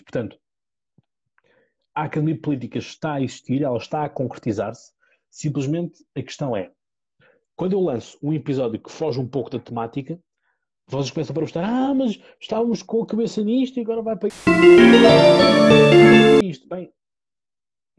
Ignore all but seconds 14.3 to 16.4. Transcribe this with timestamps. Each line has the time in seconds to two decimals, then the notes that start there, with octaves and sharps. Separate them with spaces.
14.47 F3 E4
14.62 F4
14.78 A#3 C#4 G4
14.93 A#4
15.04 E5
15.09 D3 D5
15.24 D5
15.39 A3 D4 C#5
15.70 D3 A4
15.92 F4
16.02 A3 C#4
16.12 A4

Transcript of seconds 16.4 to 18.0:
isto. Bem,